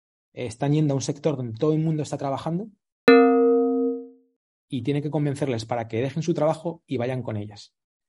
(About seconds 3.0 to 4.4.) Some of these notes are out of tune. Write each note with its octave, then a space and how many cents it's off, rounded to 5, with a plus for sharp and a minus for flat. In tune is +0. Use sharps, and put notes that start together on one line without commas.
C4 +0 A#4 +0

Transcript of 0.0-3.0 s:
Están yendo a un sector donde todo el mundo está trabajando